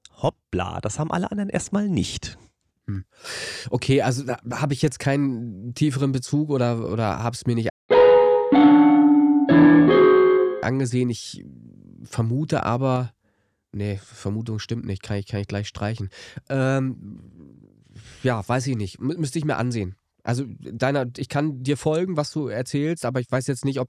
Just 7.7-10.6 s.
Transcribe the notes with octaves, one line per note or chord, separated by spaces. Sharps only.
G#4 B4 C5 E5 G#5 A#5
C#4 D4 F5 F#5
E2 G#2 E3 D4 E4 C#5
F#4 G#4 C5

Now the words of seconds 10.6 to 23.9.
angesehen. Ich vermute aber, nee, Vermutung stimmt nicht, kann ich, kann ich gleich streichen. Ähm, ja, weiß ich nicht, Mü müsste ich mir ansehen. Also deiner, ich kann dir folgen, was du erzählst, aber ich weiß jetzt nicht, ob